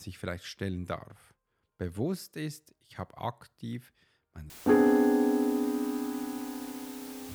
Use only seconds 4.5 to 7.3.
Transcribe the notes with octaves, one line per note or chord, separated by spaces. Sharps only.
B3 C4 D4 G#4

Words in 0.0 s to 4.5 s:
sich vielleicht stellen darf. Bewusst ist, ich habe aktiv meinen